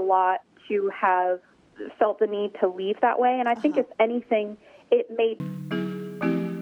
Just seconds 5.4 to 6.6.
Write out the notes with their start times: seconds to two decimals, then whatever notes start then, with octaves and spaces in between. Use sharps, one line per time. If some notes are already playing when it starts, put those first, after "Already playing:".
Already playing: D3 F#3 B3 D#4
5.71 F#3 B3 E4 G#4
6.21 F3 A3 C4 E4 G4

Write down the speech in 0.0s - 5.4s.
lot to have felt the need to leave that way and i think uh-huh. if anything it made